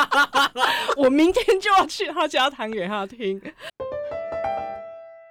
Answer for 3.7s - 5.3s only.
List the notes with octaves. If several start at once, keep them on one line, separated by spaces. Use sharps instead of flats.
C5
D5
E5
E5
G5
E5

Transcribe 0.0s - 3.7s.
我明天就要去他家弹给他听。